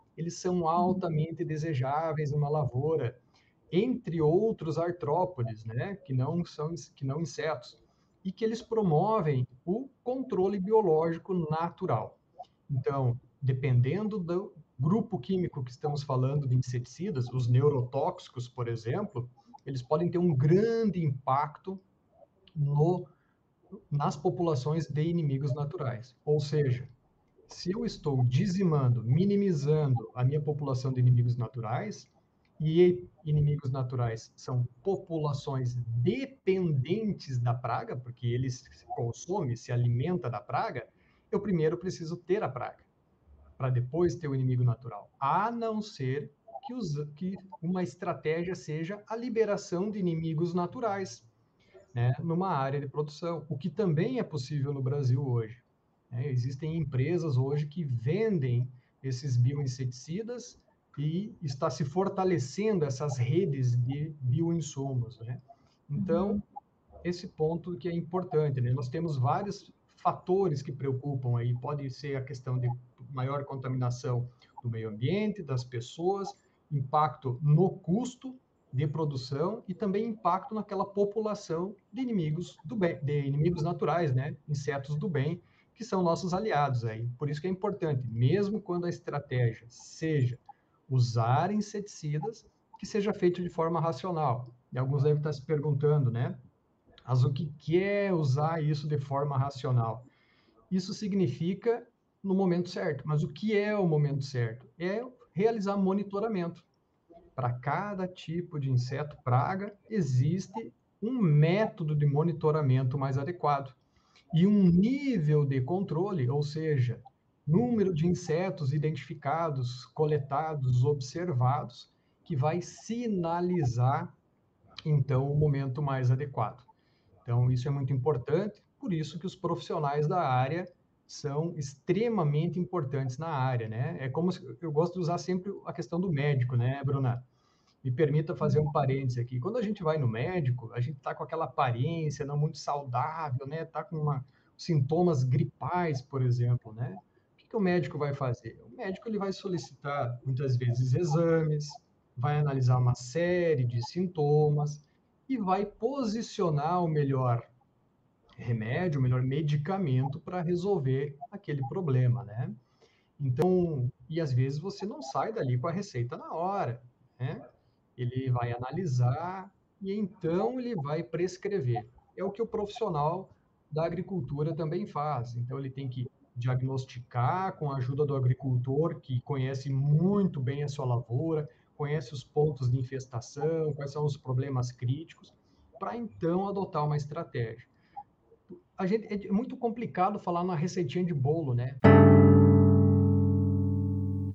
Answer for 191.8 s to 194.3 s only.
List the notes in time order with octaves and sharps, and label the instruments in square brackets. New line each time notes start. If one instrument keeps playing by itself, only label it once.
[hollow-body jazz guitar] G2 C#3 A3